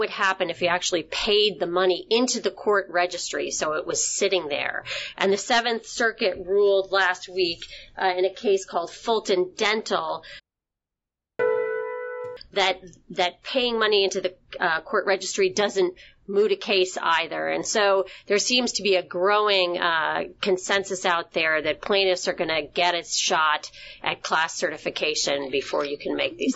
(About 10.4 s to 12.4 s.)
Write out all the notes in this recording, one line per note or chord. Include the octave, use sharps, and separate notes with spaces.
A4 B4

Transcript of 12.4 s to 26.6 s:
that that paying money into the uh, court registry doesn't moot a case either. And so there seems to be a growing uh, consensus out there that plaintiffs are going to get a shot at class certification before you can make these.